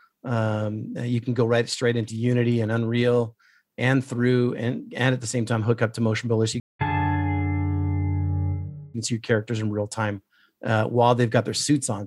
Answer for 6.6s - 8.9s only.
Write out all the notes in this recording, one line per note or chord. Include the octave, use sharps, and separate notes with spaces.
F#2 D3 G#4 A5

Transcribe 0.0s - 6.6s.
Um, uh, you can go right straight into Unity and Unreal, and through and and at the same time hook up to Motion Builder, so you